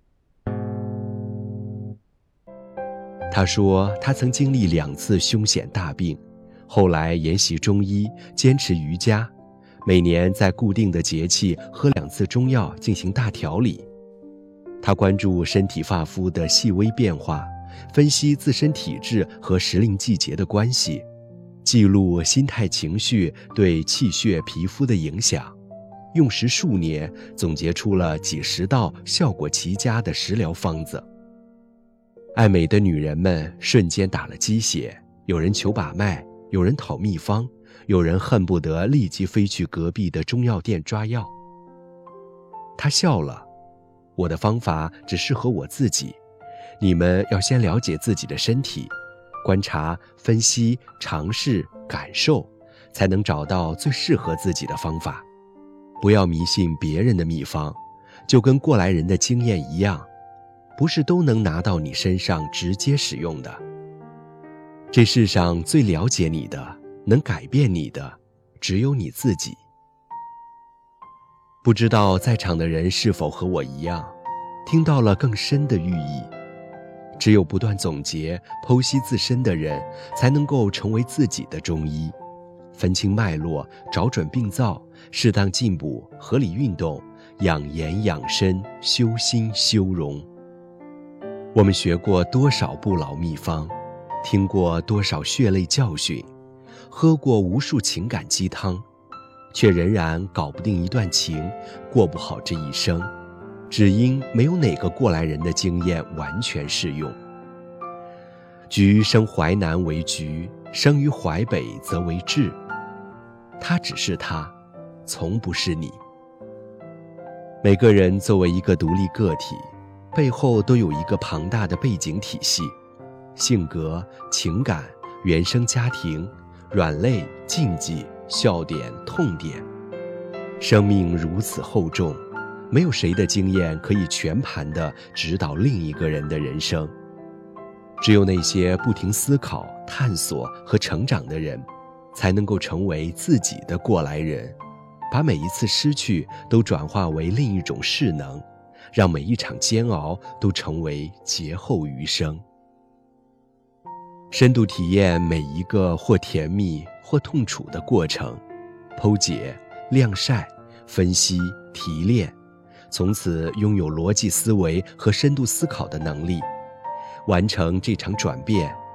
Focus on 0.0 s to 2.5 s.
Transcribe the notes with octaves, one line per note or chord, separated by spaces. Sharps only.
G#2 B2